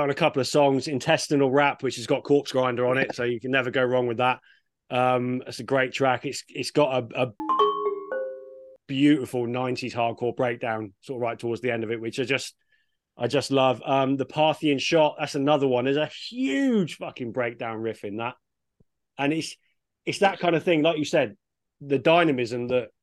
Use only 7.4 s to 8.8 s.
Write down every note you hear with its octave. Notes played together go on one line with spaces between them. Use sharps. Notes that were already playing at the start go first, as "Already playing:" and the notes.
Already playing: D#4
C6
G#4 C#6
G4
C5